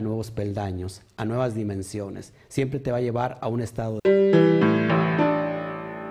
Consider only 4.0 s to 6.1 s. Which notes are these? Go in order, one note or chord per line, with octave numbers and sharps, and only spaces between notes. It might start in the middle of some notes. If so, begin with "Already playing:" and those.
G3
E3
A2
A1
D4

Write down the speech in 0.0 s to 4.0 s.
nuevos peldaños, a nuevas dimensiones. Siempre te va a llevar a un estado